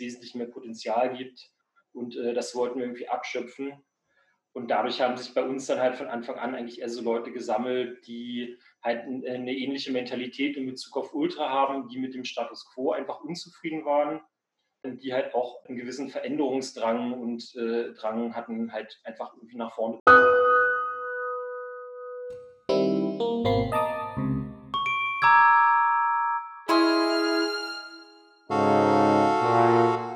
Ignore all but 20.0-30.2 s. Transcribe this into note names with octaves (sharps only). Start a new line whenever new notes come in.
B4 D#6 F#6
D#3 G3 C4 E4
A#3
G#1 B2 A#3 C4 B5 C7
D#5 A5 A#5 D6 D#6
C#2 C3
C#6
D7
A#5 D6 E6 G#6
E4 G#4 C#5 D#5 C6 F6
G#2 C#3 D#4 F#4 A4 F5
A#2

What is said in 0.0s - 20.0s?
wesentlich mehr Potenzial gibt und äh, das wollten wir irgendwie abschöpfen. Und dadurch haben sich bei uns dann halt von Anfang an eigentlich eher so Leute gesammelt, die halt eine ähnliche Mentalität in Bezug auf Ultra haben, die mit dem Status quo einfach unzufrieden waren die halt auch einen gewissen Veränderungsdrang und äh, Drang hatten, halt einfach irgendwie nach vorne